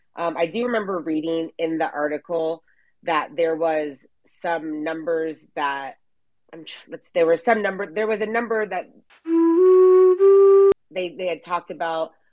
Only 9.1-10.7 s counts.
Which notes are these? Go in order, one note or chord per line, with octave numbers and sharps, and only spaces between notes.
E4
F#4
G4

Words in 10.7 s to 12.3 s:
they they had talked about